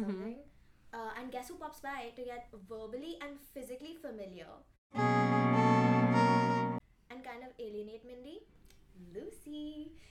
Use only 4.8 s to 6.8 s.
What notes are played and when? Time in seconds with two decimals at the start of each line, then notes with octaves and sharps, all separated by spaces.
4.95 B2 F#3 A#3 C#4 G#4
5.54 A4
6.13 A#4